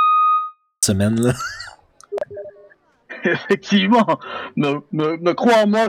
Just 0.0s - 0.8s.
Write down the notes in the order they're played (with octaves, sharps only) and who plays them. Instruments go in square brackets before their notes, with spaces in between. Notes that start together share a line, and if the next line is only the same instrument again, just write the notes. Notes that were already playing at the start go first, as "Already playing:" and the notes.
Already playing: [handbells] D#6